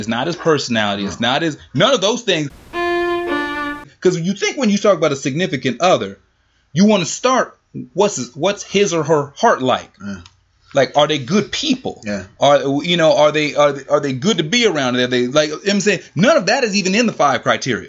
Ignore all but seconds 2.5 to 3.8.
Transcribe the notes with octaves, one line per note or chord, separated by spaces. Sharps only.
F4
D4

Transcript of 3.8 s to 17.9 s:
Because you think when you talk about a significant other, you want to start what's his, what's his or her heart like. Yeah. Like, are they good people? Yeah. Are you know are they are they, are they good to be around? Are they like I'm saying none of that is even in the five criteria.